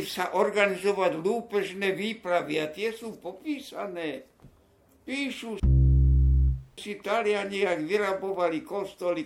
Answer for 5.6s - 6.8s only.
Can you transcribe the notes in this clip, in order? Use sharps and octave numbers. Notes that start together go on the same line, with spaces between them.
C2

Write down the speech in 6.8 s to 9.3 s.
si Taliani, jak vyrabovali kostoly,